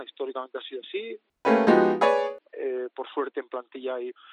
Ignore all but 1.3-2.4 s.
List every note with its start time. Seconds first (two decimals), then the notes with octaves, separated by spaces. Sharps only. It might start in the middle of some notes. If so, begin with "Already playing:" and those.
1.45 A3 A#3 C#4 G4 B4
1.67 F3 G#3 B3 D#4 F#4 G4
2.01 G#4 B4 C#5 D5